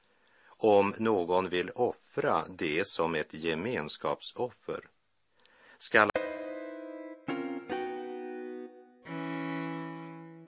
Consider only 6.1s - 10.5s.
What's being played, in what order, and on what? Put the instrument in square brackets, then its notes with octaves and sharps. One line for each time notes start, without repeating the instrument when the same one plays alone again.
[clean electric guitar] D#4 E4 B4 C5 D#5
C4 C#4 F4 A#4
B3 D#4 F#4 G5
[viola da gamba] E3 C#4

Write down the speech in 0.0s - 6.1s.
Om någon vill offra det som ett gemenskapsoffer skall